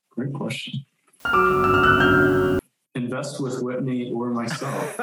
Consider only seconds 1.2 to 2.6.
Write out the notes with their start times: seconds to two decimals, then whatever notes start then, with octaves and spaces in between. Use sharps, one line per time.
1.25 F6
1.33 F#3 D6 E6
1.50 G1
1.64 F#2 E6
1.74 F6
1.83 G1 E6 F#6
2.00 F#3 F6 G6
2.18 F#2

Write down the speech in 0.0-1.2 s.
Great question.